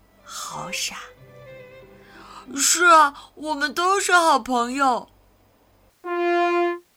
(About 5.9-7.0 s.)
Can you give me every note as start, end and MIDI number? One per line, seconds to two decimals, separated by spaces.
6.06 6.72 65